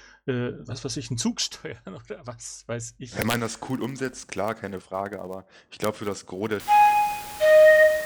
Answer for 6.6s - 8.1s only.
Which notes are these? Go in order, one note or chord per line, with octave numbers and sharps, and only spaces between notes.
G#5
D#5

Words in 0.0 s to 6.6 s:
äh, was weiß ich, einen Zug steuern oder was weiß ich. Wenn man das cool umsetzt, klar, keine Frage, aber ich glaube, für das Gros der